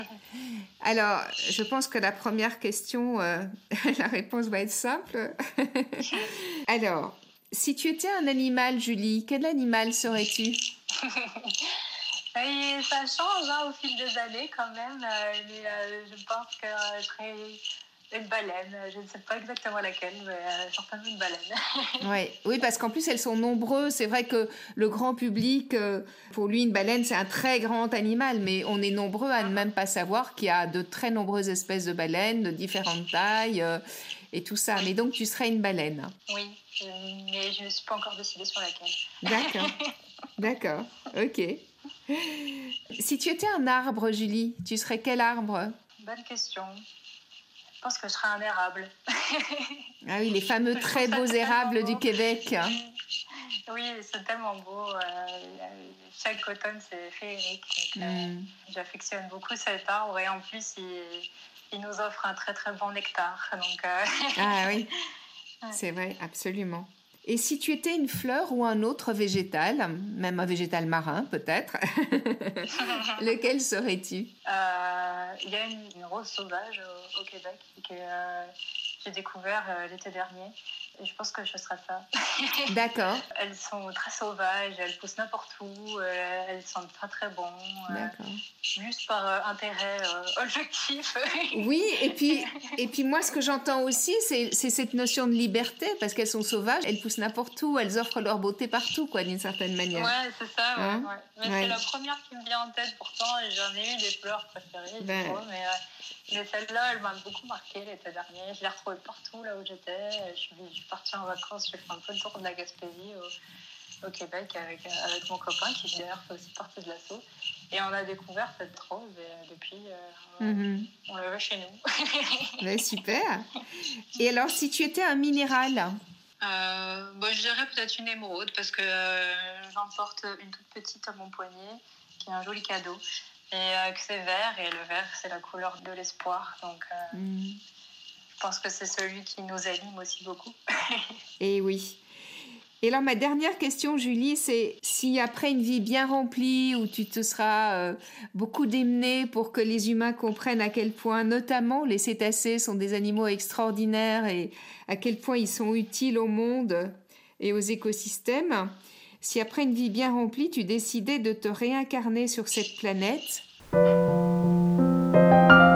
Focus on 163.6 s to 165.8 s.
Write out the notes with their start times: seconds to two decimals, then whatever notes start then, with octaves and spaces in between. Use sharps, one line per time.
163.73 F3 B4 D5
164.08 F3
164.43 F3
164.78 C4
165.14 F3 C5 D#5
165.31 D#5 G5
165.49 C4 D6 F6
165.60 F5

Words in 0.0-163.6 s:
Alors, je pense que la première question, euh, la réponse va être simple. Alors, si tu étais un animal, Julie, quel animal serais-tu? Ça change hein, au fil des années quand même, euh, euh, je pense que je une baleine, je ne sais pas exactement laquelle, mais euh, certainement une baleine. ouais. Oui, parce qu'en plus elles sont nombreuses. C'est vrai que le grand public, euh, pour lui, une baleine, c'est un très grand animal, mais on est nombreux à ne même pas savoir qu'il y a de très nombreuses espèces de baleines, de différentes tailles euh, et tout ça. Mais donc tu serais une baleine. Oui, mais je ne suis pas encore décidée sur laquelle. D'accord. D'accord. Ok. Si tu étais un arbre, Julie, tu serais quel arbre? Bonne question pense que je serais un érable. ah oui, les fameux très beaux érables du Québec. Oui, c'est tellement beau. Euh, chaque automne, c'est féerique. Euh, mm. J'affectionne beaucoup cet arbre et en plus, il, nous offre un très très bon nectar. Donc, euh, Ah oui, c'est vrai, absolument. Et si tu étais une fleur ou un autre végétal, même un végétal marin peut-être, lequel serais-tu? Euh, Il y a une, rose sauvage au, Québec que euh, j'ai découvert euh, l'été dernier. Je pense que je serai ça. D'accord. elles sont très sauvages, elles poussent n'importe où, euh, elles sentent très très bon. Euh, D'accord. Juste par euh, intérêt olfactif. oui, et puis, et puis moi, ce que j'entends aussi, c'est cette notion de liberté, parce qu'elles sont sauvages, elles poussent n'importe où, elles offrent leur beauté partout, quoi, d'une certaine manière. Ouais, c'est ça. Hein c'est la première qui me vient en tête pourtant, et j'en ai eu des fleurs préférées, ben. mais mais celle-là, elle m'a beaucoup marqué l'été dernier. Je l'ai retrouvée partout là où j'étais. Je suis partie en vacances, j'ai fait un peu le tour de la Gaspésie au, Québec avec, avec mon copain qui d'ailleurs fait aussi partie de l'assaut. Et on a découvert cette rose et euh, depuis, euh, mhm. on la veut chez nous. super. Et alors, si tu étais un minéral? Euh, bon, Je dirais peut-être une émeraude parce que j'en porte une toute petite à mon poignet qui est un joli cadeau. Et euh, que c'est vert, et le vert, c'est la couleur de l'espoir. Donc, euh, mm. Je pense que c'est celui qui nous anime aussi beaucoup. et oui. Et alors, ma dernière question, Julie, c'est si après une vie bien remplie, où tu te seras euh, beaucoup démené pour que les humains comprennent à quel point, notamment, les cétacés sont des animaux extraordinaires et à quel point ils sont utiles au monde et aux écosystèmes, si après une vie bien remplie, tu décidais de te réincarner sur cette planète,